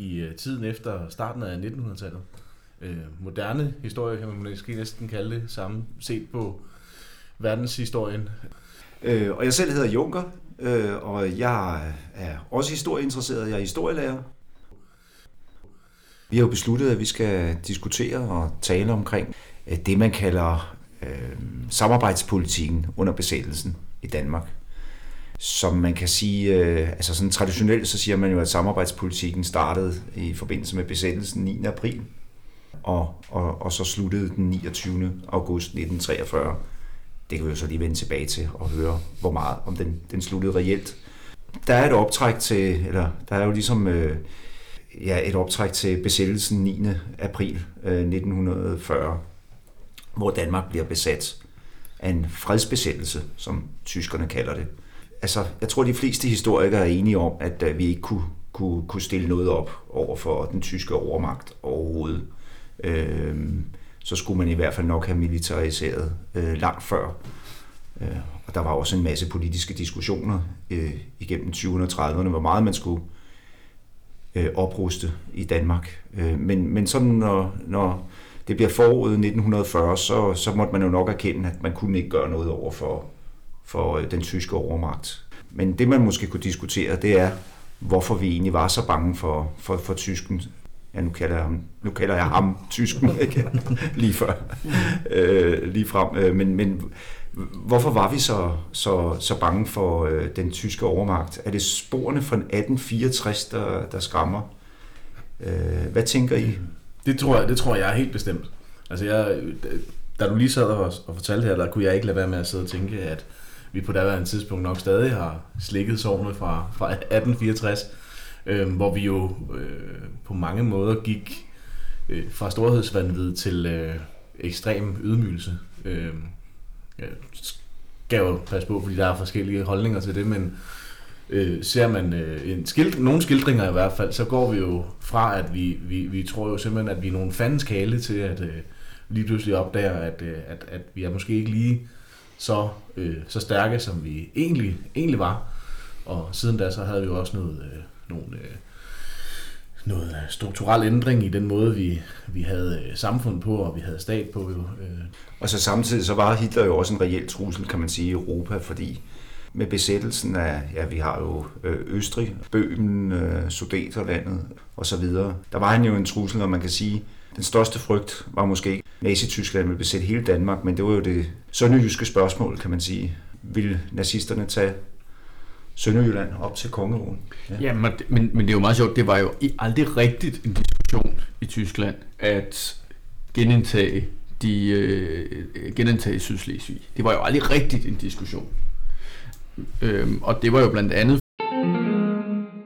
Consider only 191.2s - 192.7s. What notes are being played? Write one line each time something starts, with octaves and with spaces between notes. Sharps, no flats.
A4
C4
F3
A#3
G#3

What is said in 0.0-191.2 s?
i øh, tiden efter starten af 1900-tallet. Øh, moderne historie kan man måske næsten kalde det, samme set på verdenshistorien. Øh, og jeg selv hedder Junker, øh, og jeg er også historieinteresseret. Jeg er historielærer. Vi har jo besluttet, at vi skal diskutere og tale omkring øh, det, man kalder øh, samarbejdspolitikken under besættelsen i Danmark. Som man kan sige, øh, altså sådan traditionelt så siger man jo, at samarbejdspolitikken startede i forbindelse med besættelsen 9. april, og, og, og så sluttede den 29. august 1943 det kan vi jo så lige vende tilbage til og høre, hvor meget om den, den sluttede reelt. Der er et optræk til, eller der er jo ligesom øh, ja, et optræk til besættelsen 9. april øh, 1940, hvor Danmark bliver besat af en fredsbesættelse, som tyskerne kalder det. Altså, jeg tror, de fleste historikere er enige om, at øh, vi ikke kunne, kunne, kunne stille noget op over for den tyske overmagt overhovedet. Øh, så skulle man i hvert fald nok have militariseret øh, langt før. Øh, og der var også en masse politiske diskussioner øh, igennem 20'erne og 30'erne, hvor meget man skulle øh, opruste i Danmark. Øh, men, men sådan når, når det bliver foråret 1940, så, så måtte man jo nok erkende, at man kunne ikke gøre noget over for, for øh, den tyske overmagt. Men det man måske kunne diskutere, det er, hvorfor vi egentlig var så bange for, for, for tysken, ja, nu kalder jeg ham, nu kalder jeg ham tysken, ikke? lige før, øh, lige frem. Øh, men, men hvorfor var vi så, så, så bange for øh, den tyske overmagt? Er det sporene fra 1864, der, der skræmmer? Øh, hvad tænker I? Det tror jeg, det tror jeg er helt bestemt. Altså jeg, da du lige sad og, og fortalte her, der kunne jeg ikke lade være med at sidde og tænke, at vi på daværende tidspunkt nok stadig har slikket sovnet fra, fra 1864 øh, hvor vi jo øh, på mange måder gik øh, fra storhedsvandvid til øh, ekstrem ydmygelse. Øh, jeg skal jo passe på, fordi der er forskellige holdninger til det, men øh, ser man øh, en skilt, nogle skildringer i hvert fald, så går vi jo fra, at vi, vi, vi tror jo simpelthen, at vi er nogle fandens kale til, at øh, lige pludselig opdager, at, øh, at, at vi er måske ikke lige så, øh, så stærke, som vi egentlig, egentlig var. Og siden da, så havde vi jo også noget, øh, nogle, øh, noget strukturel ændring i den måde, vi, vi havde øh, samfund på, og vi havde stat på. Jo. Øh. Og så samtidig så var Hitler jo også en reel trussel, kan man sige, i Europa, fordi med besættelsen af, ja, vi har jo øh, Østrig, Bøhmen, øh, Sudeterlandet osv. Der var han jo en trussel, og man kan sige, den største frygt var måske ikke, Nazi-Tyskland ville besætte hele Danmark, men det var jo det sønderjyske spørgsmål, kan man sige. Vil nazisterne tage Sønderjylland op til Kongeåen. Ja, ja men, men, men det er jo meget sjovt, det var jo aldrig rigtigt en diskussion i Tyskland at genindtage de øh, genindtage Sydslesvig. Det var jo aldrig rigtigt en diskussion. Øhm, og det var jo blandt andet